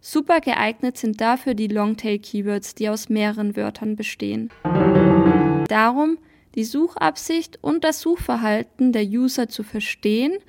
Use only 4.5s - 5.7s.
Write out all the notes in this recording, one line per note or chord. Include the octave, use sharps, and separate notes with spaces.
D#3 F3
G3
E3 F#3
E3 F#3
D#3 F3
D3 E3